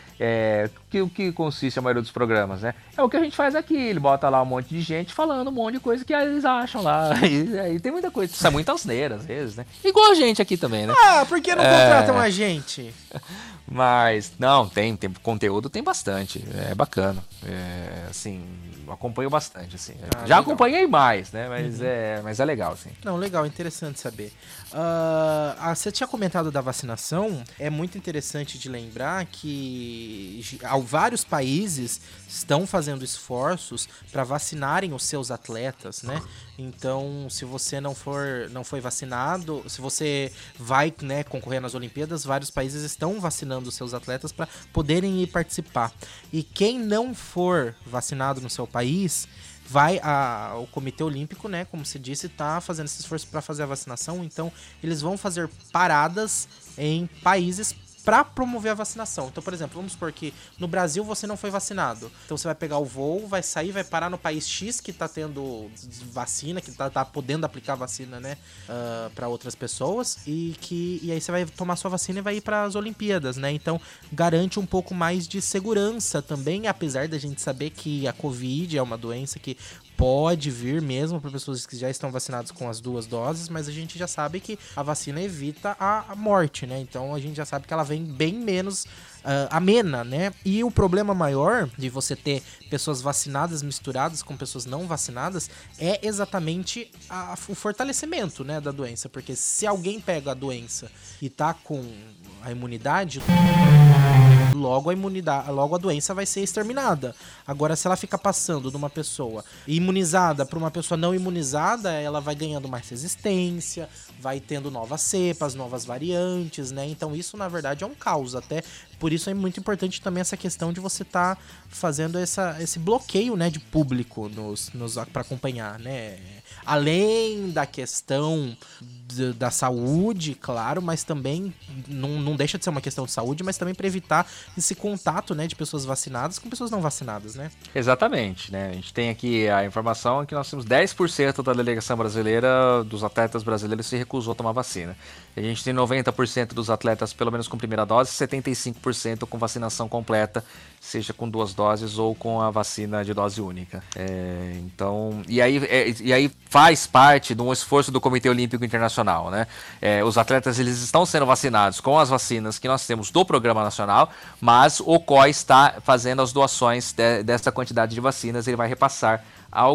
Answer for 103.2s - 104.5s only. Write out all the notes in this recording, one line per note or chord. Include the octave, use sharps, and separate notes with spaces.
F3
F3
D3
C#3
C3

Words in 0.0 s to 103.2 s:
É, que o que consiste a maioria dos programas, né? É o que a gente faz aqui, ele bota lá um monte de gente falando um monte de coisa que eles acham lá. E aí tem muita coisa, isso é muita asneira às vezes, né? Igual a gente aqui também, né? Ah, por que não é... contratam a gente? Mas, não, tem, tem conteúdo, tem bastante. É bacana. É, assim, acompanho bastante, assim. Ah, Já legal. acompanhei mais, né? Mas, uhum. é, mas é legal, assim. Não, legal, interessante saber. Uh, você tinha comentado da vacinação. É muito interessante de lembrar que vários países estão fazendo esforços para vacinarem os seus atletas, né? Então, se você não for não foi vacinado, se você vai né, concorrer nas Olimpíadas, vários países estão vacinando os seus atletas para poderem ir participar. E quem não for vacinado no seu país, vai a, o Comitê Olímpico, né, como se disse, tá fazendo esse esforço para fazer a vacinação, então eles vão fazer paradas em países para promover a vacinação. Então, por exemplo, vamos supor que no Brasil você não foi vacinado. Então você vai pegar o voo, vai sair, vai parar no país X que tá tendo vacina, que tá, tá podendo aplicar vacina, né, uh, ah, para outras pessoas e que e aí você vai tomar sua vacina e vai ir para as Olimpíadas, né? Então garante um pouco mais de segurança também, apesar da gente saber que a Covid é uma doença que pode vir mesmo para pessoas que já estão vacinadas com as duas doses, mas a gente já sabe que a vacina evita a morte, né? Então a gente já sabe que ela vem bem menos uh, amena, né? E o problema maior de você ter pessoas vacinadas misturadas com pessoas não vacinadas é exatamente a, o fortalecimento, né, da doença, porque se alguém pega a doença e tá com a imunidade,